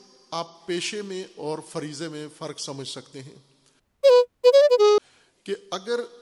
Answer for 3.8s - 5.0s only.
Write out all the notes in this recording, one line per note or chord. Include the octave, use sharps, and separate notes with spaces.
C#5
B4
B4
C#5
D5
B4
G#4